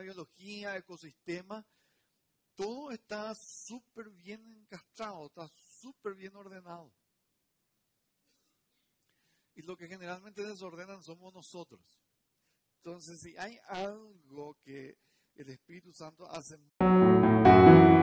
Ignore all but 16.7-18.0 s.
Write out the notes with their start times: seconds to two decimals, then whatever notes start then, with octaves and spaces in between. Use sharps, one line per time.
16.81 F#3
17.02 A2
17.23 A2
17.45 F#2 F#4
17.66 E3